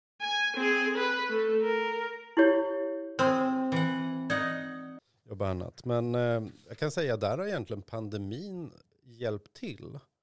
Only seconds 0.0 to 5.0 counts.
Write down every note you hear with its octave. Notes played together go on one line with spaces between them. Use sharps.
G#5
C4 G#4
B4
A3
A#4
E4 G4 C#5
C4 G#4 C5 C6
E3 F#5
D#4 D5 F#5